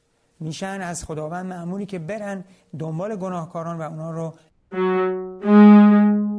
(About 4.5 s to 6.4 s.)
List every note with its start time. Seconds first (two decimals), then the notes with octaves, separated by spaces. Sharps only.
4.74 F#3
5.45 G#3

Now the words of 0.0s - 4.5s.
میشن از خداوند معمولی که برن دنبال گناهکاران و اونا رو